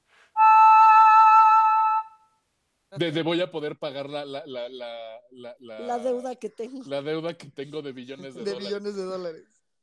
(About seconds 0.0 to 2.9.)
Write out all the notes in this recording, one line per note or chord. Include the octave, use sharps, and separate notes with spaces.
A5 E6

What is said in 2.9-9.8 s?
de, de voy a poder pagar la, la, la, la, la, la- La deuda que tengo. la deuda que tengo de billones de, de dólares. millones de dólares.